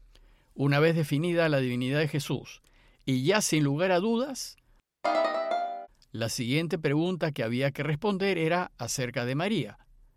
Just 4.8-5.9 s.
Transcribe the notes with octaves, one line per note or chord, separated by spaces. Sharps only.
G3 B3 D#4 F5
E5
D#5
E5
F5